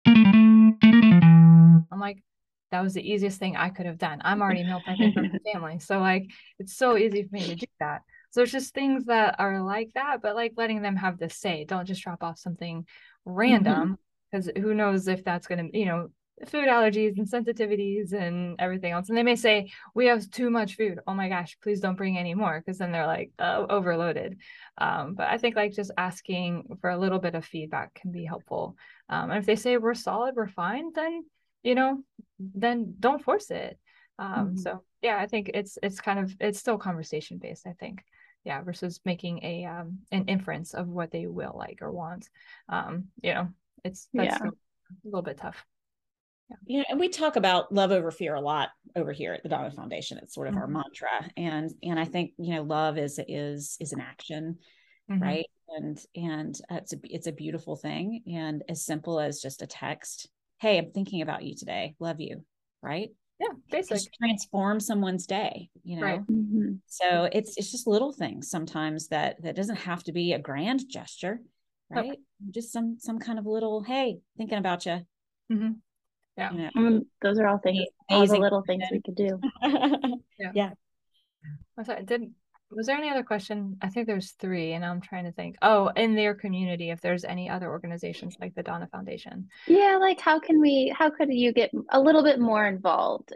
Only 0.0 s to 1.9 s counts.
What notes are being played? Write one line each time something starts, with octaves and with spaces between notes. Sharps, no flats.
A#3
A3
G3
A3
A3
A#3
A3
F3
E3